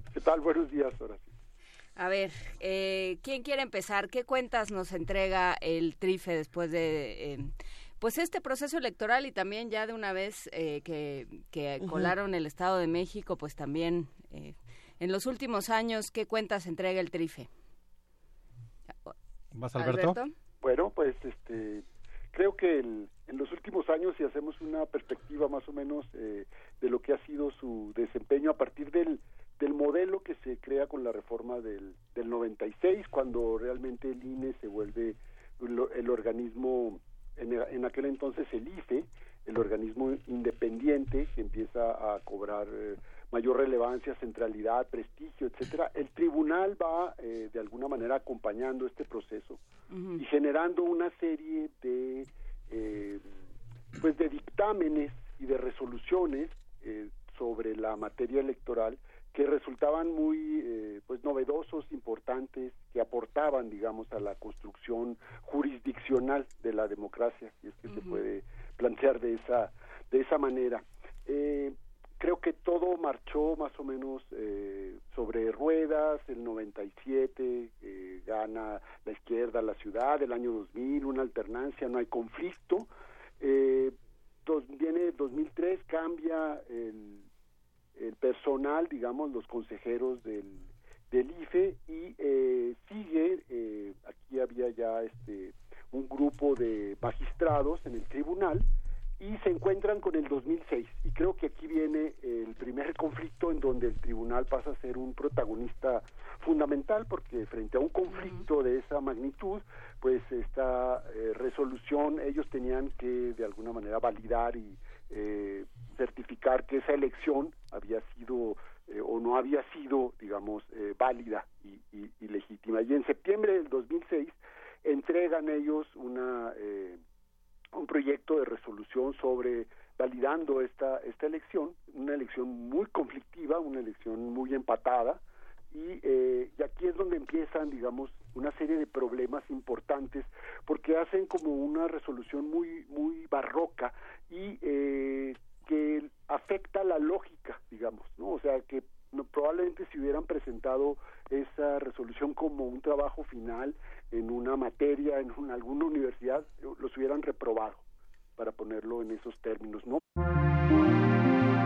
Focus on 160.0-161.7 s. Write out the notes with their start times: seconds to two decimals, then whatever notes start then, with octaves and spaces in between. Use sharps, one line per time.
160.16 D#2 F3 F4
160.35 D3
160.52 D#2
160.70 G3 D#4 G4
160.88 A#2
161.07 A#2
161.24 C4
161.42 A#2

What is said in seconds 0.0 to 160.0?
¿Qué tal? Buenos días, Horacio. A ver, eh, ¿quién quiere empezar? ¿Qué cuentas nos entrega el TRIFE después de... Eh, pues este proceso electoral y también ya de una vez eh, que, colaron el Estado de México, pues también eh, en los últimos años, ¿qué cuentas entrega el TRIFE? ¿Vas, Alberto? Bueno, pues este, creo que en los últimos años, si hacemos una perspectiva más o menos eh, de lo que ha sido su desempeño a partir del, del modelo que se crea con la reforma del, del 96, cuando realmente el INE se vuelve el organismo en, aquel entonces el IFE, el organismo independiente que empieza a cobrar eh, mayor relevancia, centralidad, prestigio, etcétera, el tribunal va eh, de alguna manera acompañando este proceso y generando una serie de eh, pues de dictámenes y de resoluciones sobre la materia electoral que resultaban muy eh, pues novedosos, importantes, que aportaban, digamos, a la construcción jurisdiccional de la democracia, y es que se puede plantear de esa de esa manera. Eh, creo que todo marchó más o menos eh, sobre ruedas, el 97 eh, gana la izquierda la ciudad, el año 2000 una alternancia, no hay conflicto. Eh, dos, viene 2003, cambia el el personal, digamos, los consejeros del, del IFE y eh, sigue, eh, aquí había ya este un grupo de magistrados en el tribunal y se encuentran con el 2006 y creo que aquí viene el primer conflicto en donde el tribunal pasa a ser un protagonista fundamental porque frente a un conflicto de esa magnitud pues esta eh, resolución ellos tenían que de alguna manera validar y eh, certificar que esa elección había sido eh, o no había sido, digamos, eh, válida y, legítima. Y en septiembre del 2006 entregan ellos una un proyecto de resolución sobre validando esta esta elección, una elección muy conflictiva, una elección muy empatada, y, eh, y aquí es donde empiezan, digamos, una serie de problemas importantes porque hacen como una resolución muy muy barroca y eh, que afecta la lógica, digamos, ¿no? O sea, que probablemente si hubieran presentado esa resolución como un trabajo final en una materia, en alguna universidad, los hubieran reprobado para ponerlo en esos términos, ¿no?